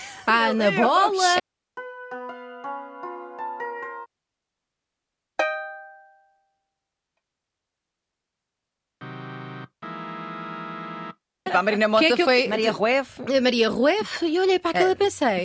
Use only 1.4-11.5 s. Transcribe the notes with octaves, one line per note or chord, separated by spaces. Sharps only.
B4
B3
F5
C#4
F4
A5
A#4
C5
D#5 G5
C3 D#3 F#3 G4
E3 F3 G#3 A#3 D#4 E4